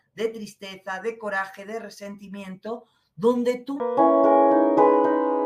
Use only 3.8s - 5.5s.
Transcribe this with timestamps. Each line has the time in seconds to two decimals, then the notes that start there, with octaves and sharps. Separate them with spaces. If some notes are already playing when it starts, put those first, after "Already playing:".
Already playing: A#3 B4
3.97 C#4 E4
4.24 G#3 A#4
4.51 D#4
4.77 G#3 B4
5.04 D#4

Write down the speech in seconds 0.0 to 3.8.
de tristeza, de coraje, de resentimiento, donde tu